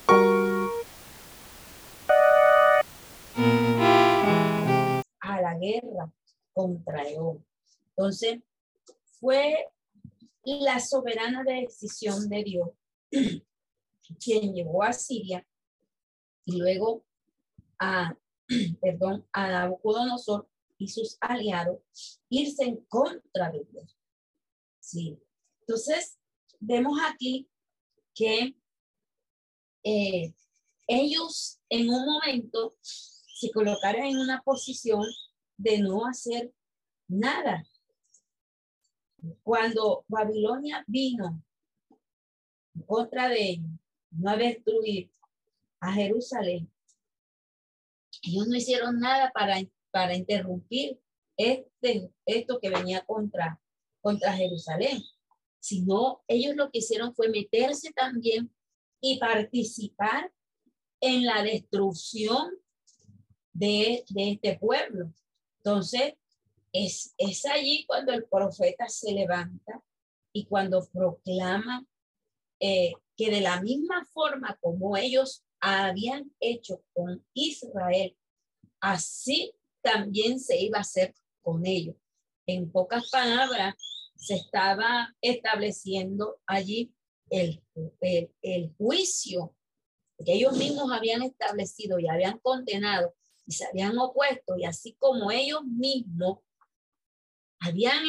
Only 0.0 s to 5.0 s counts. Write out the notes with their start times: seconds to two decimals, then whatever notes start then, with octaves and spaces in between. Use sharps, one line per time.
0.09 G3 F#4 A#4 A#5 C#6
2.09 D5 D#5 F#5
3.36 A#2 B3 A#4
3.78 E4 F4 G4
4.24 E3 G#3
4.66 C3 G4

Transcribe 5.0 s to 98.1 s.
a la guerra contra Edom. Entonces, fue la soberana decisión de Dios quien llevó a Siria y luego a, perdón, a Nabucodonosor y sus aliados irse en contra de Dios. Sí. Entonces, vemos aquí que eh, ellos en un momento se colocaron en una posición de no hacer nada. Cuando Babilonia vino en contra de no destruir a Jerusalén, ellos no hicieron nada para, para interrumpir este, esto que venía contra, contra Jerusalén, sino ellos lo que hicieron fue meterse también y participar en la destrucción de, este pueblo. Entonces, es, es allí cuando el profeta se levanta y cuando proclama eh, que de la misma forma como ellos habían hecho con Israel, así también se iba a hacer con ellos. En pocas palabras, se estaba estableciendo allí el, el, el juicio que ellos mismos habían establecido y habían condenado y se habían opuesto y así como ellos mismos habían